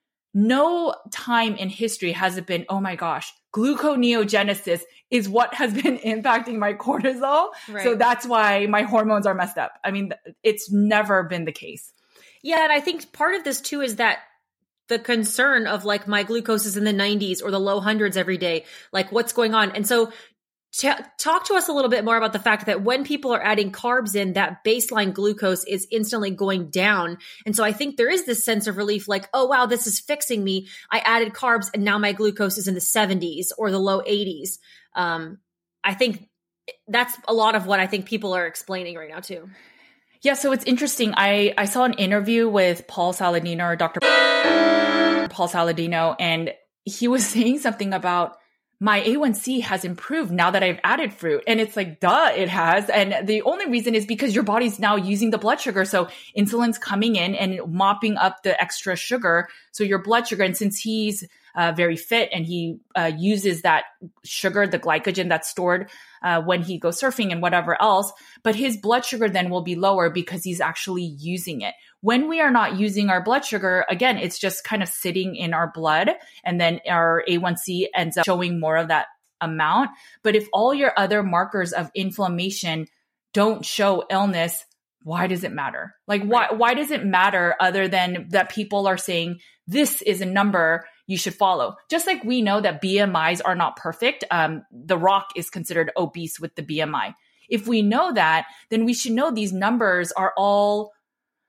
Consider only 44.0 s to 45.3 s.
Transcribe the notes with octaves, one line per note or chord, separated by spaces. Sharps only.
C#4 D#4 B4 C5 E5
G#2 C#4 D4 E4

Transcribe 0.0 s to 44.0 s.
no time in history has it been, oh my gosh, gluconeogenesis is what has been impacting my cortisol. Right. So that's why my hormones are messed up. I mean, it's never been the case. Yeah. And I think part of this too is that the concern of like my glucose is in the 90s or the low hundreds every day, like what's going on. And so T- talk to us a little bit more about the fact that when people are adding carbs in, that baseline glucose is instantly going down. And so I think there is this sense of relief like, oh, wow, this is fixing me. I added carbs and now my glucose is in the 70s or the low 80s. Um, I think that's a lot of what I think people are explaining right now, too. Yeah, so it's interesting. I, I saw an interview with Paul Saladino or Dr.